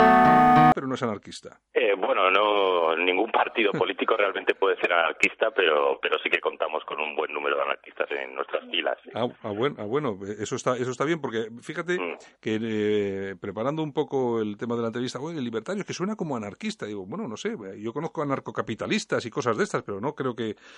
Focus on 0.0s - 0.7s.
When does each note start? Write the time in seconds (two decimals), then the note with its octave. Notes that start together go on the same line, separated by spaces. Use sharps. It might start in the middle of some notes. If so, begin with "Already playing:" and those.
Already playing: F#3 A3 B3
0.25 D#3
0.56 D#3